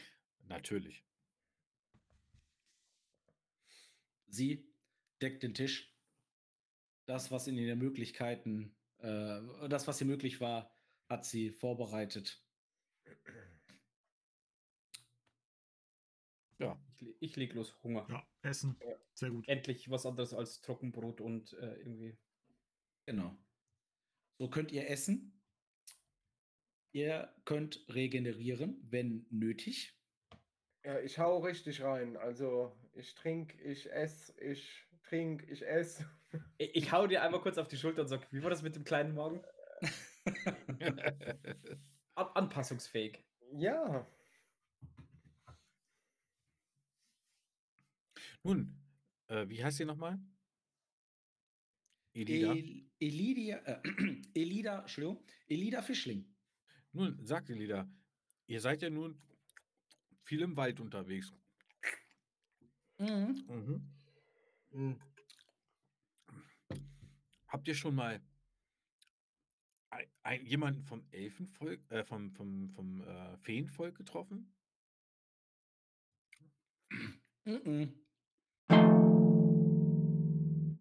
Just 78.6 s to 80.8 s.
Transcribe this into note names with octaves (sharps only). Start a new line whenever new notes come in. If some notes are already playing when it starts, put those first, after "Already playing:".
D#2 F3 A3 D#4 E5 C6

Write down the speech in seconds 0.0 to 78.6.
Natürlich. Sie deckt den Tisch. Das, was in den Möglichkeiten, äh, das, was ihr möglich war, hat sie vorbereitet. Ja, Ich, le- ich leg los, Hunger. Ja, Essen. Sehr gut. Endlich was anderes als Trockenbrot und äh, irgendwie. Genau. So könnt ihr essen. Ihr könnt regenerieren, wenn nötig. Ja, ich hau richtig rein. Also ich trinke, ich esse, ich trinke, ich esse. Ich, ich hau dir einmal kurz auf die Schulter und sag, wie war das mit dem kleinen Magen? An anpassungsfähig. Ja, Nun, äh, wie heißt sie nochmal? Elida. El Elidia, äh, Elida, Entschuldigung, Elida Fischling. Nun, sagt Elida, ihr seid ja nun viel im Wald unterwegs. Mhm. Mhm. hm, Habt ihr schon mal ein, ein, jemanden vom Elfenvolk, äh, vom, vom, vom äh, Feenvolk getroffen? Mhm.